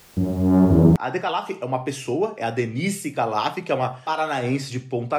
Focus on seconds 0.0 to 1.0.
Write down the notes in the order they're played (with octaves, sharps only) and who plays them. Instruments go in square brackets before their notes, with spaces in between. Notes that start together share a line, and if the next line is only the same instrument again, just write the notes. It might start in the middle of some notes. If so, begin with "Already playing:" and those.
[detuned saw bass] F#2
E2